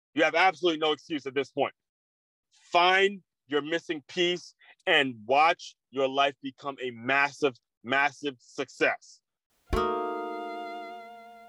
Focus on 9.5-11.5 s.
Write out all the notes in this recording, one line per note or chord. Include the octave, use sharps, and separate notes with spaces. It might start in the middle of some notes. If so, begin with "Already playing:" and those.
A3 A#3 D#4 F#4 F5 D#6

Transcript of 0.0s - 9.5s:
You have absolutely no excuse at this point. Find your missing piece and watch your life become a massive, massive success